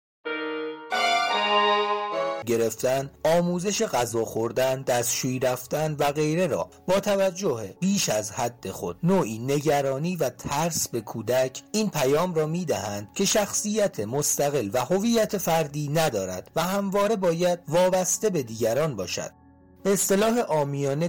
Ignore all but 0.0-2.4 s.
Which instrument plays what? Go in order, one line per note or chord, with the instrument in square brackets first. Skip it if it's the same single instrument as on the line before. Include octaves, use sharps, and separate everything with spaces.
[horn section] D3 D#4 A#4
[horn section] G#2 A#3 F#5 [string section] F5 D6
[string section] G#3 [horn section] A#5
[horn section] E3 [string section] C#5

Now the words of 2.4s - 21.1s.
گرفتن، آموزش غذا خوردن، دستشویی رفتن و غیره را با توجه بیش از حد خود نوعی نگرانی و ترس به کودک این پیام را می‌دهند که شخصیت مستقل و هویت فردی ندارد و همواره باید وابسته به دیگران باشد. به اصطلاح آمیانه